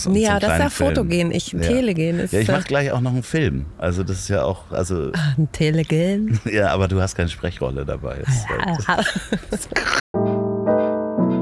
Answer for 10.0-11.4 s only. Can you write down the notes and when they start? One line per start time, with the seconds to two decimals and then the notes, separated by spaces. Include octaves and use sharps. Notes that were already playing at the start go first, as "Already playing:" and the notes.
10.14 A2 G3 D#4 G4
10.66 A3 D#4 G4 B4 D#5
11.18 B2 F#3 A3 E4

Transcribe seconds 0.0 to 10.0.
Und nee, ja, das ist ja Fotogen. Ich, ja. Telegen ist. Ja, ich mache gleich auch noch einen Film. Also, das ist ja auch. Also, ah, ein Telegen? Ja, aber du hast keine Sprechrolle dabei.